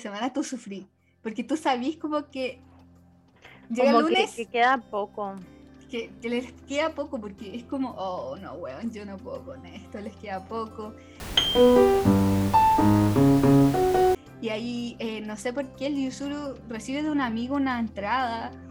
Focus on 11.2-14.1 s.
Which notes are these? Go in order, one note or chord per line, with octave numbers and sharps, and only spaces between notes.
G7
B3
G4
G2
A5
G#2
C#3
C#3
F#4
F#4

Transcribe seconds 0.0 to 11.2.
semana tú sufrí, porque tú sabís como que llega Como el que, lunes que queda poco. que, que les queda poco porque es como, oh no, weón, yo no puedo con esto, les queda poco.